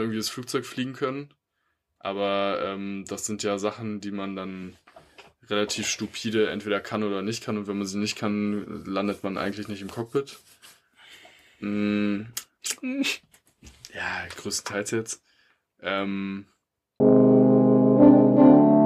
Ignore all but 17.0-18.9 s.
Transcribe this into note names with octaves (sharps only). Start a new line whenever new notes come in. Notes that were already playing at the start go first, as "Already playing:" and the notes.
Already playing: C3 D#3 G#3
C4 D4
D3 F#3 A3 C4 D4